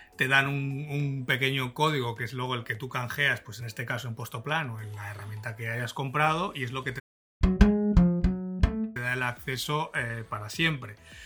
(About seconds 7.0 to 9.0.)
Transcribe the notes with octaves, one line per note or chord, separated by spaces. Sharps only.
F#3
G#3
F3
F#3
A3